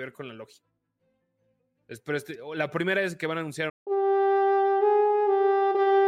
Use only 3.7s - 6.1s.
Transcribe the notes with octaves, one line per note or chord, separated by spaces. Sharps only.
G4
G#4
G4
G4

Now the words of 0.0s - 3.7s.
ver con la lógica. Pero este, la primera es que van a anunciar